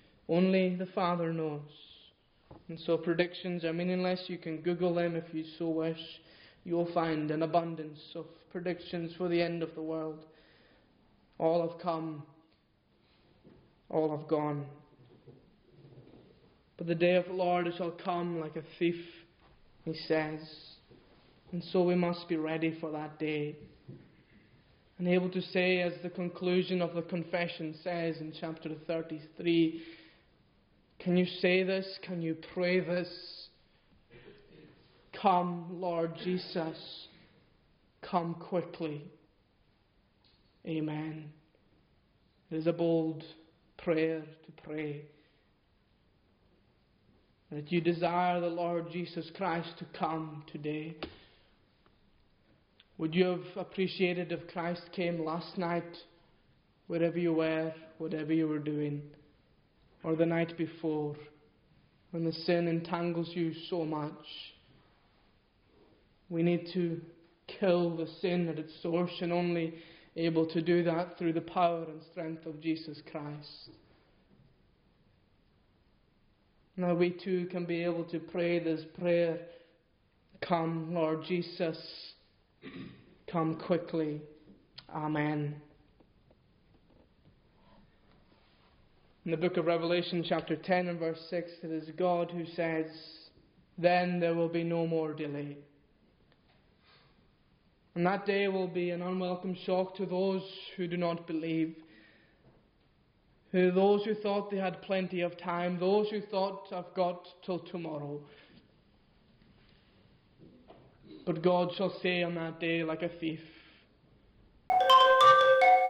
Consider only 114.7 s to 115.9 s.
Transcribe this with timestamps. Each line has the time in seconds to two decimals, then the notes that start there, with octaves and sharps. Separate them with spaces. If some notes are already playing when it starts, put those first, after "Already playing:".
Already playing: F#5
114.80 C5
114.90 C6
115.01 C5
115.21 C5 D6
115.41 C5
115.62 F#5